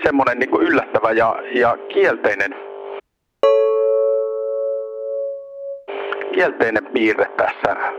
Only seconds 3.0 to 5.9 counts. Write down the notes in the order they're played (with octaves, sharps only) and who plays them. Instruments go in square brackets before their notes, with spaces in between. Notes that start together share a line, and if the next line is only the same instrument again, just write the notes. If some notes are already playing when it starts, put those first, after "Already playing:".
[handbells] A4 [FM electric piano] C#5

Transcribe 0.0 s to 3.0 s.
semmoinen niinku yllättävä ja, ja kielteinen,